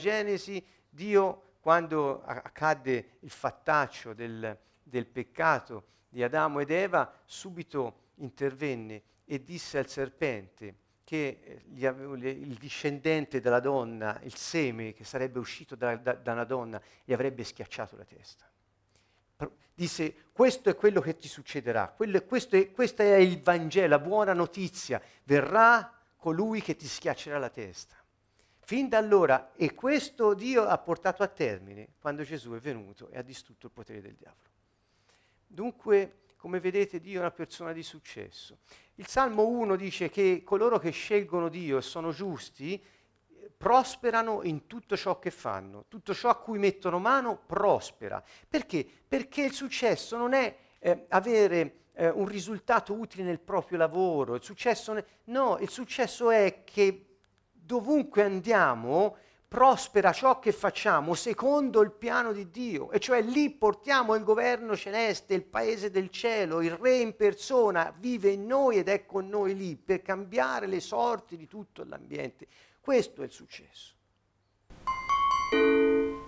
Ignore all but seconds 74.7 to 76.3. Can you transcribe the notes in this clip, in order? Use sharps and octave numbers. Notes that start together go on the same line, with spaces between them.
C6
C#6
C6
C#4 E4 A4